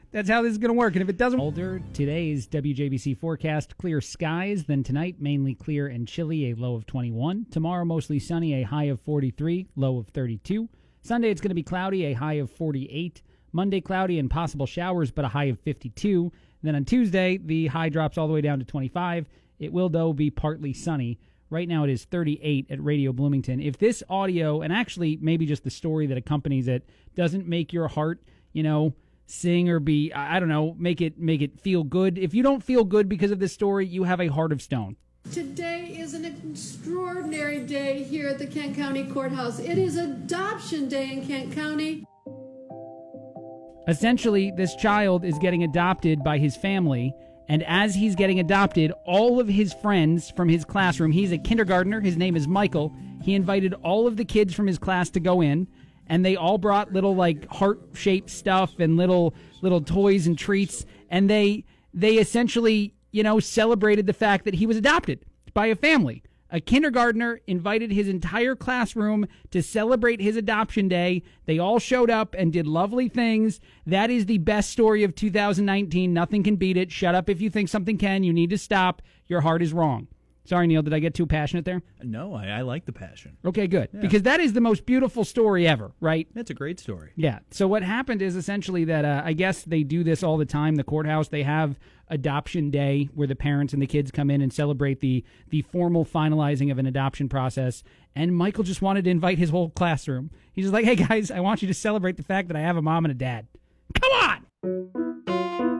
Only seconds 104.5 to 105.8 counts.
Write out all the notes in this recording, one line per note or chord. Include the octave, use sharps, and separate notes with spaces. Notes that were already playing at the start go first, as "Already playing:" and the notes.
F#3
B3 E4
F#3 F4
B3 E4